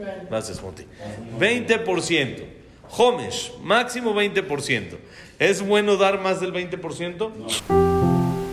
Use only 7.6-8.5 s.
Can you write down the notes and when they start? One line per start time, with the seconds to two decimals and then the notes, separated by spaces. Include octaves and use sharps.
7.70 F2 G4
8.01 C3 F3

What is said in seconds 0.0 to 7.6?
gracias, Monty. 20%. Homesh, máximo 20%. ¿Es bueno dar más del 20%?